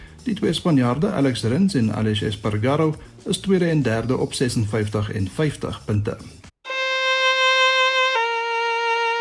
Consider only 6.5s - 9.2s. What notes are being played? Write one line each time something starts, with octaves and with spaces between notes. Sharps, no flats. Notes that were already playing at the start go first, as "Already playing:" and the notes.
C5
A#4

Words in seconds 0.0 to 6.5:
Die twee Spanjaarde, Alex Rins en Aleix Espargaro, is tweede en derde op 56 en 50 punte.